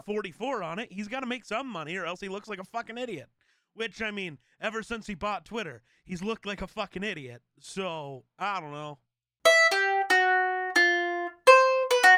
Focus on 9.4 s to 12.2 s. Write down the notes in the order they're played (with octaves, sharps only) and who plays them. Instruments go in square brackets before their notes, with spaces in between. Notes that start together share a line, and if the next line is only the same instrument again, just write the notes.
[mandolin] E5
G4
F#4
F4
C5
B4
F#4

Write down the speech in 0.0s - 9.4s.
forty-four on it. He's got to make some money, or else he looks like a fucking idiot. Which I mean, ever since he bought Twitter, he's looked like a fucking idiot. So I don't know.